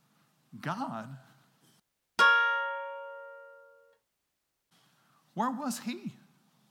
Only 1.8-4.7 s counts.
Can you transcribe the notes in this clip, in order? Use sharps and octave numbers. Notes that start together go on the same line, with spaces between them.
A#4 C#5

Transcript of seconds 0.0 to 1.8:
God,